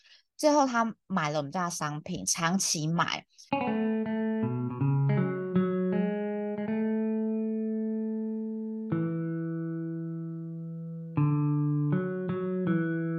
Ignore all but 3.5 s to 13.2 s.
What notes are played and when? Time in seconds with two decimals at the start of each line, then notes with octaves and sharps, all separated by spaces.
3.53 C#4
3.61 B3
3.67 A3
4.06 A3
4.43 B2
4.70 B2
4.81 C#3
5.09 G#3
5.17 F#3
5.56 F#3
5.92 G#3
6.58 G#3
6.68 A3
8.92 E3
11.17 D3
11.92 F#3
12.29 F#3
12.67 E3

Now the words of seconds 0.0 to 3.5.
最后他买了我们家的商品，长期买，